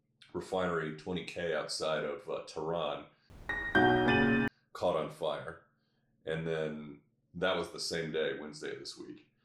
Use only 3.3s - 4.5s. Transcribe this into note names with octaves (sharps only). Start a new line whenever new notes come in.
A#6
B1 F#4 G6
A#2 C#3 A6 D#7 F#7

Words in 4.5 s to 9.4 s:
caught on fire, and then that was the same day, Wednesday this week.